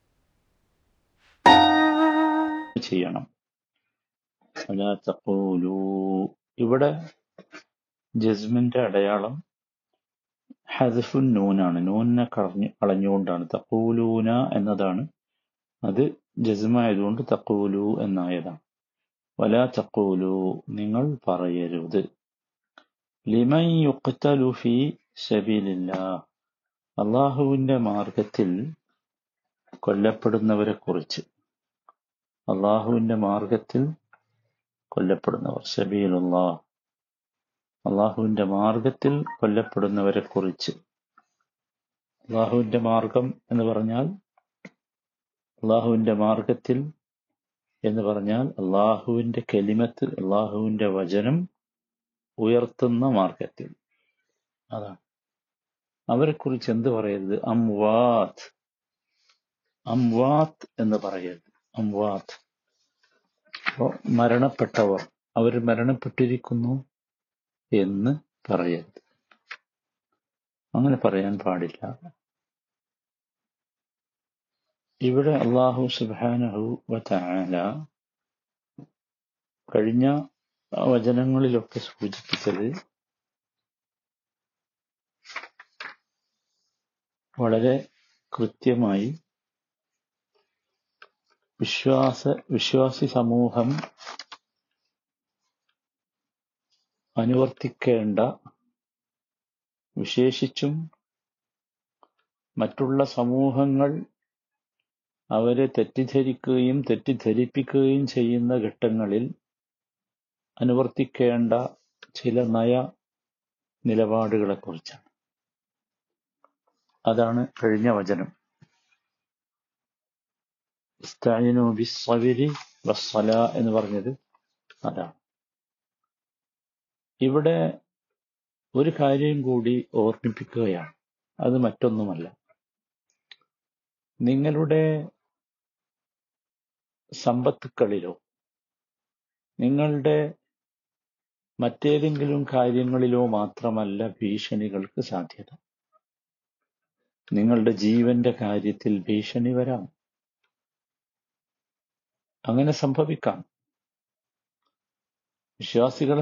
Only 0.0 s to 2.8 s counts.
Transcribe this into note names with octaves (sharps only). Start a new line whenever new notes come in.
D#4 F5 F#5 A5 A#5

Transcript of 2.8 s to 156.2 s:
ചെയ്യണം. വലാ തഖൂലു. ഇവിടെ ജസ്മിന്റെ അടയാളം ഹസഫുൻ നൂനാണ്. നൂനിനെ കളഞ്ഞു കളഞ്ഞുകൊണ്ടാണ്. തക്കൂലൂന എന്നതാണ്. അത് ജസ്മായതുകൊണ്ട് തഖൂലു എന്നായതാണ്. വലാ തഖൂലു നിങ്ങൾ പറയരുത്. ലിമൻ ഫീ അള്ളാഹുവിന്റെ മാർഗത്തിൽ കൊല്ലപ്പെടുന്നവരെ കുറിച്ച് അള്ളാഹുവിന്റെ മാർഗത്തിൽ കൊല്ലപ്പെടുന്നവർ ഷബീലുള്ള അള്ളാഹുവിന്റെ മാർഗത്തിൽ കൊല്ലപ്പെടുന്നവരെ കുറിച്ച് അള്ളാഹുവിന്റെ മാർഗം എന്ന് പറഞ്ഞാൽ അള്ളാഹുവിന്റെ മാർഗത്തിൽ എന്ന് പറഞ്ഞാൽ അള്ളാഹുവിന്റെ കെലിമത്ത് അള്ളാഹുവിന്റെ വചനം ഉയർത്തുന്ന മാർഗത്തിൽ. അതാണ്. അവരെ കുറിച്ച് എന്ത് പറയരുത്? അംവാത്ത് അംവാത്ത് എന്ന് പറയരുത്. അംവാത്ത് അപ്പോ മരണപ്പെട്ടവർ അവർ മരണപ്പെട്ടിരിക്കുന്നു എന്ന് പറയരുത്. അങ്ങനെ പറയാൻ പാടില്ല. ഇവിടെ അള്ളാഹു സുബാനഹു വല കഴിഞ്ഞ വചനങ്ങളിലൊക്കെ സൂചിപ്പിച്ചത് വളരെ കൃത്യമായി വിശ്വാസ വിശ്വാസി സമൂഹം അനുവർത്തിക്കേണ്ട വിശേഷിച്ചും മറ്റുള്ള സമൂഹങ്ങൾ അവരെ തെറ്റിദ്ധരിക്കുകയും തെറ്റിദ്ധരിപ്പിക്കുകയും ചെയ്യുന്ന ഘട്ടങ്ങളിൽ അനുവർത്തിക്കേണ്ട ചില നയ നിലപാടുകളെക്കുറിച്ചാണ്. അതാണ് കഴിഞ്ഞ വചനം. എന്ന് പറഞ്ഞത് അതാണ്. ഇവിടെ ഒരു കാര്യം കൂടി ഓർമ്മിപ്പിക്കുകയാണ്. അത് മറ്റൊന്നുമല്ല. നിങ്ങളുടെ സമ്പത്തുക്കളിലോ നിങ്ങളുടെ മറ്റേതെങ്കിലും കാര്യങ്ങളിലോ മാത്രമല്ല ഭീഷണികൾക്ക് സാധ്യത. നിങ്ങളുടെ ജീവന്റെ കാര്യത്തിൽ ഭീഷണി വരാം. അങ്ങനെ സംഭവിക്കാം. വിശ്വാസികളെ